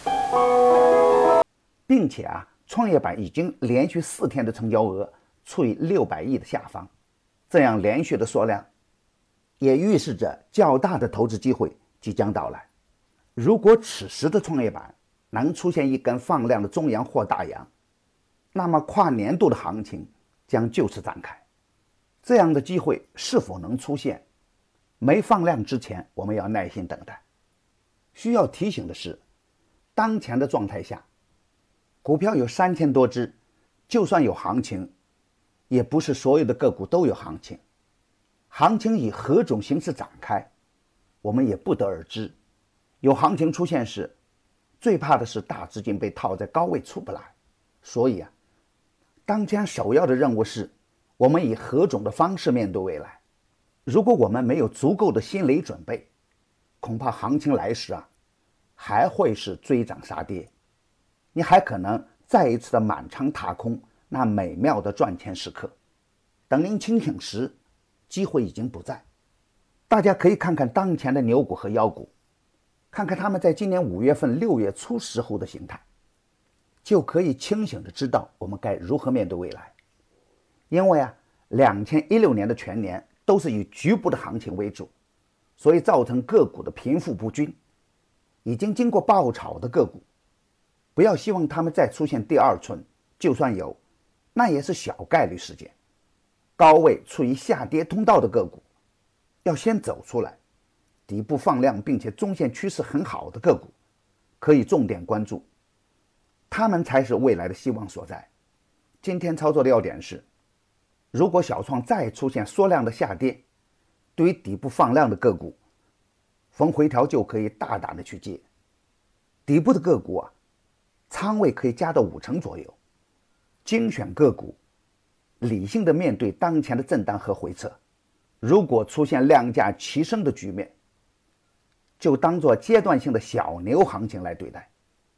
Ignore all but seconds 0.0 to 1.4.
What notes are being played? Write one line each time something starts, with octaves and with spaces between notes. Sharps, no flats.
G5 G#5
B3 C#6
E4 G#5
G#4
A5 A#5
E4 A#5 E6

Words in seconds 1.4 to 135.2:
并且啊，创业板已经连续四天的成交额处于六百亿的下方，这样连续的缩量，也预示着较大的投资机会即将到来。如果此时的创业板能出现一根放量的中阳或大阳，那么跨年度的行情将就此展开。这样的机会是否能出现？没放量之前，我们要耐心等待。需要提醒的是，当前的状态下，股票有三千多只，就算有行情，也不是所有的个股都有行情。行情以何种形式展开，我们也不得而知。有行情出现时，最怕的是大资金被套在高位出不来。所以啊，当前首要的任务是，我们以何种的方式面对未来。如果我们没有足够的心理准备，恐怕行情来时啊，还会是追涨杀跌。你还可能再一次的满仓踏空那美妙的赚钱时刻。等您清醒时，机会已经不在。大家可以看看当前的牛股和妖股。看看他们在今年五月份、六月初时候的形态，就可以清醒的知道我们该如何面对未来。因为啊，两千一六年的全年都是以局部的行情为主，所以造成个股的贫富不均。已经经过爆炒的个股，不要希望他们再出现第二春，就算有，那也是小概率事件。高位处于下跌通道的个股，要先走出来。底部放量并且中线趋势很好的个股，可以重点关注，他们才是未来的希望所在。今天操作的要点是：如果小创再出现缩量的下跌，对于底部放量的个股，逢回调就可以大胆的去接。底部的个股啊，仓位可以加到五成左右。精选个股，理性的面对当前的震荡和回撤。如果出现量价齐升的局面，就当做阶段性的小牛行情来对待，